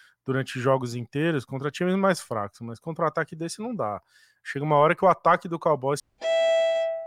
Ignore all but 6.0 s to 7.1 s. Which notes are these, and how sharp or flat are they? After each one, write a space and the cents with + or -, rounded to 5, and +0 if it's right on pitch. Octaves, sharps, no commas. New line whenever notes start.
E5 +0 G5 +10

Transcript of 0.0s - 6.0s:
durante jogos inteiros contra times mais fracos, mas contra um ataque desse não dá. Chega uma hora que o ataque do Cowboys